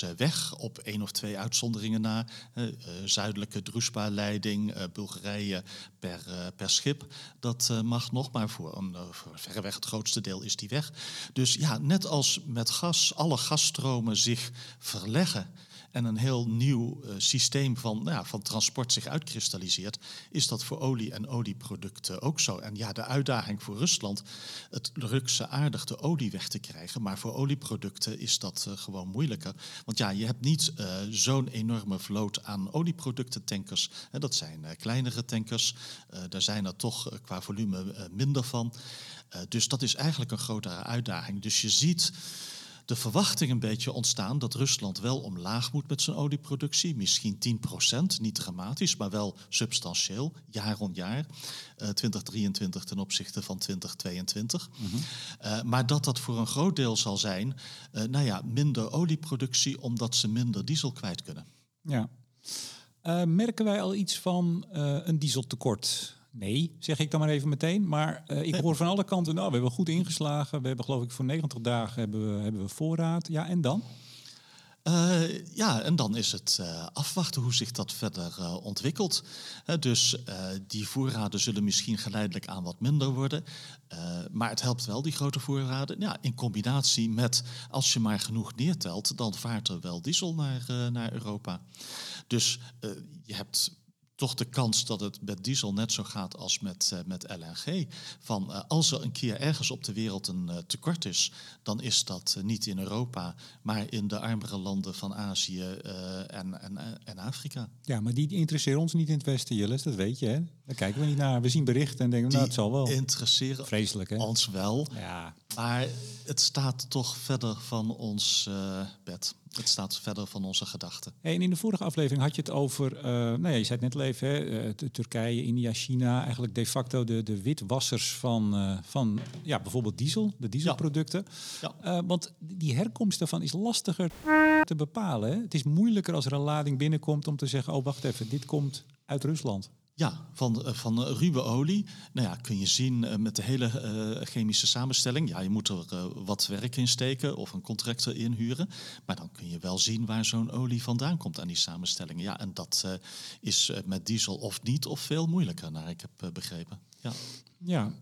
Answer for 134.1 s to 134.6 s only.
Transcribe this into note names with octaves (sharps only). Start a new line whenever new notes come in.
D#4